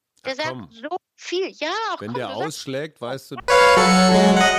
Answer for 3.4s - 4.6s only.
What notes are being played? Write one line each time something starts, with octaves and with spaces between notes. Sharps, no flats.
B4 C#5 F5
F#3 A4 C#7
F#3 G#3
D#5 F#5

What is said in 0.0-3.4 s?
Der Ach, sagt so viel. Ja, Wenn komm, der ausschlägt, sagst, weißt du, ja.